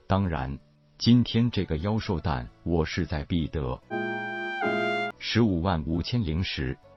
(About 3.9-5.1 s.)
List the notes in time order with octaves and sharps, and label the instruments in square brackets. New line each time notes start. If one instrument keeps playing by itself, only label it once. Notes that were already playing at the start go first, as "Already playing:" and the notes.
Already playing: [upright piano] A#2 G#3 E4 G#4 [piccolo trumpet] G5
[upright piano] A#2 G#3 E4 G#4 [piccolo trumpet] F5